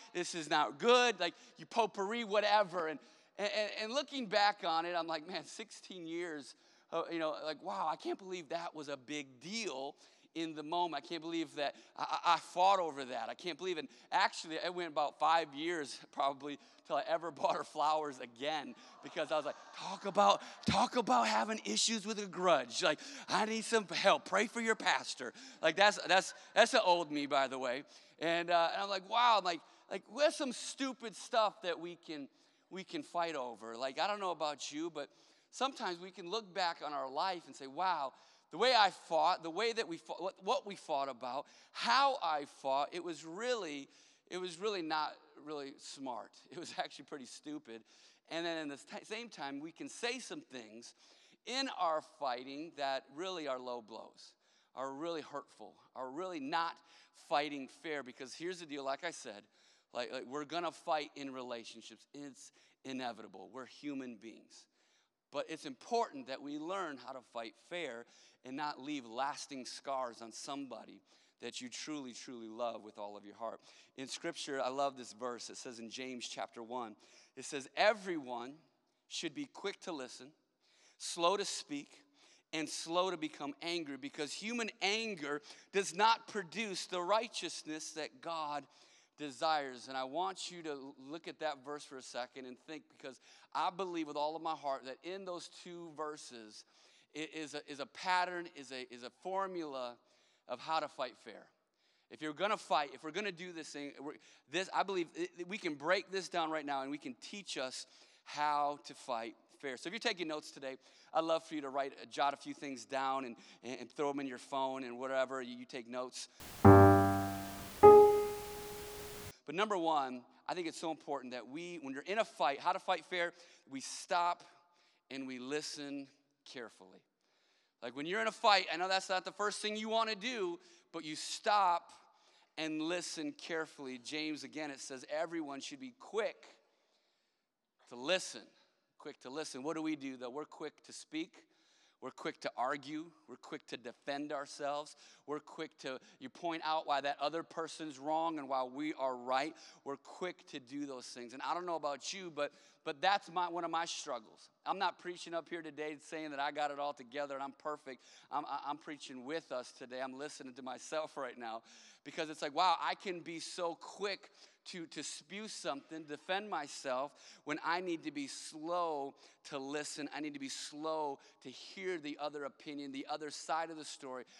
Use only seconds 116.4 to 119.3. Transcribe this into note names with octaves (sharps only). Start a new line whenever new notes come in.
G2
G#4